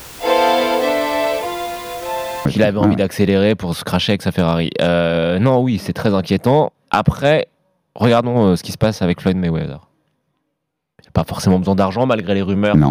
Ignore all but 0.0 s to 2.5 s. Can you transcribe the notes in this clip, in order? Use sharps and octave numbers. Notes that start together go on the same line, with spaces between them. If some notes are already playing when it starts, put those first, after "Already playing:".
B3 E4 A4 C5 F5
D4 A4 C5 E5
F4 B4 F5
F4 C5 E5 A5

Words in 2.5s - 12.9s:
qu'il avait envie d'accélérer pour se cracher avec sa Ferrari. Non, oui, c'est très inquiétant. Après, regardons ce qui se passe avec Floyd Mayweather. N'a pas forcément besoin d'argent malgré les rumeurs, Non.